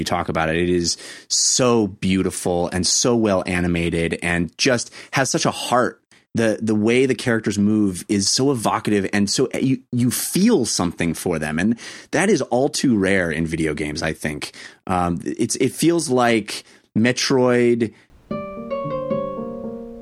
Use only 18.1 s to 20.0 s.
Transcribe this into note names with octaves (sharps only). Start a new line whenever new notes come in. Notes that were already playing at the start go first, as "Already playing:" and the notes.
G3 D5
A#3
C#5
D3
C5
G3 C#5
A#3
A#3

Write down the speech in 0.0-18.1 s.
talk about it. It is so beautiful and so well animated and just has such a heart the the way the characters move is so evocative and so you you feel something for them and that is all too rare in video games i think um, it's it feels like metroid